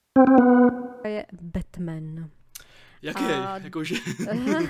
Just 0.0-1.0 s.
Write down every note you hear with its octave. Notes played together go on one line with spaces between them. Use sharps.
C4
C4
B3